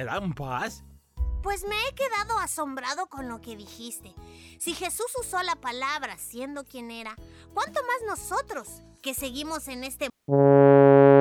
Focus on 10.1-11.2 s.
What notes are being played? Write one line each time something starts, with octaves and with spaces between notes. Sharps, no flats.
C#3